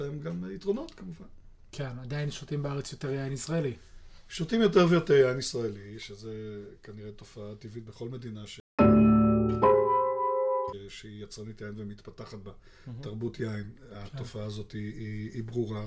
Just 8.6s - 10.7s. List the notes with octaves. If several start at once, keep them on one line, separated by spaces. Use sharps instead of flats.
D2 A2 G4 D5 E6 D#7
G4 G#4 C5 B5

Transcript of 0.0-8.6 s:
להם גם יתרונות כמובן. כן, עדיין שותים בארץ יותר יין ישראלי. שותים יותר ויותר יין ישראלי, שזה כנראה תופעה טבעית בכל מדינה ש,